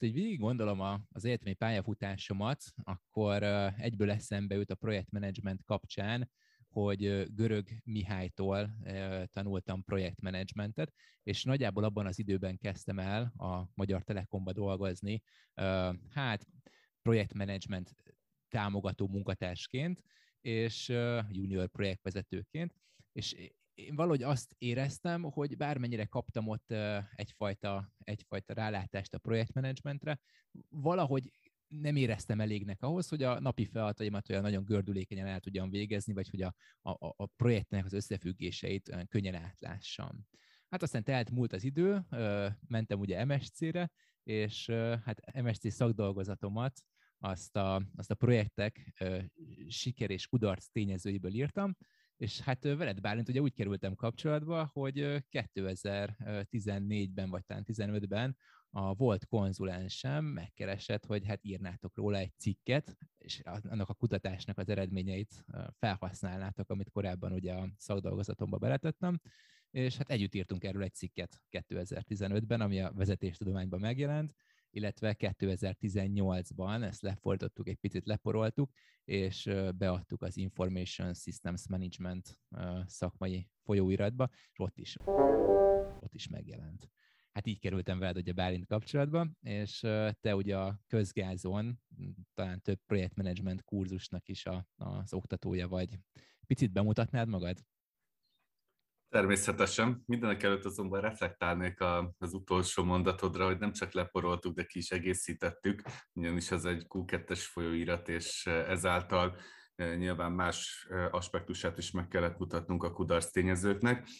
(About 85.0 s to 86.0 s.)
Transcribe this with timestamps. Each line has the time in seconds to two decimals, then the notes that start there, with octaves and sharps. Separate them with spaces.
85.07 G3
85.17 C#3
85.28 A2
85.38 G2
85.48 G3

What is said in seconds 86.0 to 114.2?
ott is megjelent hát így kerültem veled ugye Bálint kapcsolatba, és te ugye a közgázon, talán több projektmenedzsment kurzusnak is a, az oktatója vagy. Picit bemutatnád magad? Természetesen. Mindenek előtt azonban reflektálnék az utolsó mondatodra, hogy nem csak leporoltuk, de ki is egészítettük, ugyanis ez egy Q2-es folyóirat, és ezáltal nyilván más aspektusát is meg kellett mutatnunk a kudarc tényezőknek.